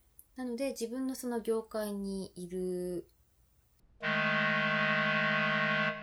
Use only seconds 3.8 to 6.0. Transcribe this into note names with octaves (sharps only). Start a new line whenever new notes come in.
D#3 G#3 A3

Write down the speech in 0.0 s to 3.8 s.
なので自分のその業界にいる